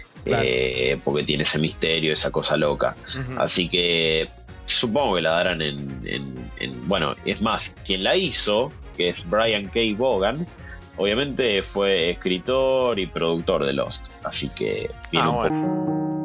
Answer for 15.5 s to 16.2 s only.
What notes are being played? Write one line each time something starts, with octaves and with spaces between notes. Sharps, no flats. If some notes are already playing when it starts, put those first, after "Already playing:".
Already playing: D#3
F#3
D#3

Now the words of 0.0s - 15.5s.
Claro. Eh, porque tiene ese misterio, esa cosa loca. Así que supongo que la darán en, en- en- Bueno, es más, quien la hizo, que es Brian K. Vaughan, obviamente fue escritor y productor de Lost. Así que viene Ah, un bueno.